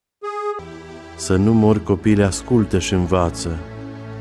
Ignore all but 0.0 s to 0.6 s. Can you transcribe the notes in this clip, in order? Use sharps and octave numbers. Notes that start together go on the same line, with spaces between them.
G#4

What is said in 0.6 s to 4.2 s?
să nu mor copile, ascultă și învață,